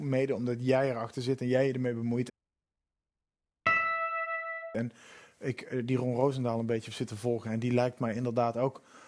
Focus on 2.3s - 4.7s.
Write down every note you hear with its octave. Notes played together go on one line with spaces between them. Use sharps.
E5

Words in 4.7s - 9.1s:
En ik eh, die Ron Roosendaal een beetje heb zitten volgen. En die lijkt mij inderdaad ook